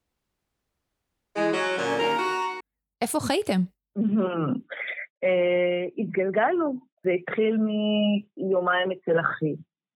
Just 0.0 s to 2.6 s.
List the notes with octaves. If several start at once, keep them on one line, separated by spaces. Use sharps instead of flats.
E3 G#3
F#3 C#4 F#4
A#2 D3 F#3 C#4
D#2 A#4 A#5
F#4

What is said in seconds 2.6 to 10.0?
איפה חייתם? אה, התגלגלנו, זה התחיל מיומיים אצל אחי,